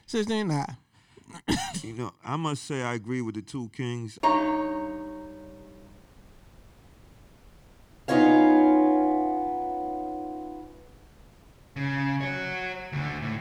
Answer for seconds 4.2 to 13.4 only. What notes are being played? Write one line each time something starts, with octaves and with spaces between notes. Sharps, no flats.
G2 D#4 C#5 A#5
B3 C#4 D#4 F4 C#5 F5
C#3
F#4 C#5
D2 D3
A2